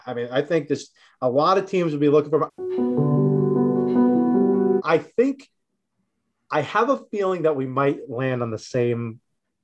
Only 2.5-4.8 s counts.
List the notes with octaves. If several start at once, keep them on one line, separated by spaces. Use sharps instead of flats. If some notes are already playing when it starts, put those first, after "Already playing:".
F#4
B3
D3
G3
F#4
B3
F#4
B3
E3
G3
F#4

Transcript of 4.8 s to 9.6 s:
I think I have a feeling that we might land on the same